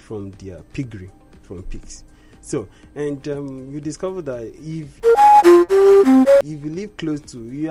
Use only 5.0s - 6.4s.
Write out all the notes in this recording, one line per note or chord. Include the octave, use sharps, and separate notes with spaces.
A#4
G#5
F4
G4
C4
C#5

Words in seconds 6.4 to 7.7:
if you live close to, you